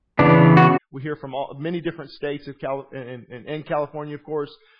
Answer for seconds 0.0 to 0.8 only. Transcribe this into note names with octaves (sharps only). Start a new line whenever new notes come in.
C#3 E3 B3 D4
F#4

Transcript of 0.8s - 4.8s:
We hear from all, many different states of Cal, and California, of course.